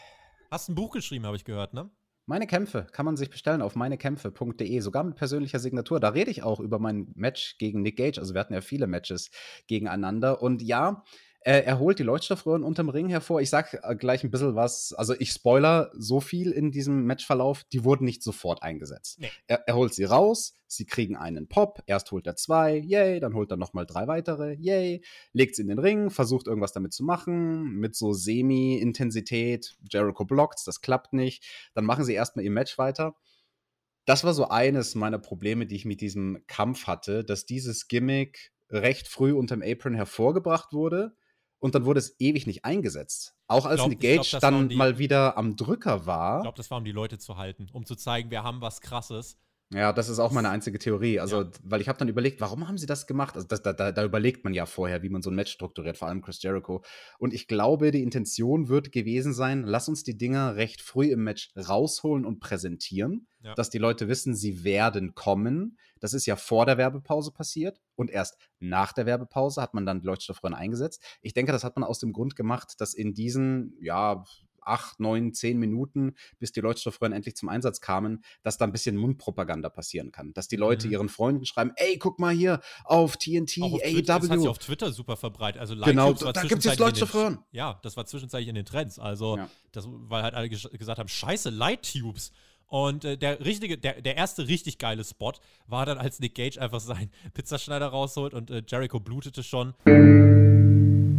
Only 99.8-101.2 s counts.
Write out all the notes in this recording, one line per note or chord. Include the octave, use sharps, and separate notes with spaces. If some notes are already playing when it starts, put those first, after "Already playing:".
G#2 D3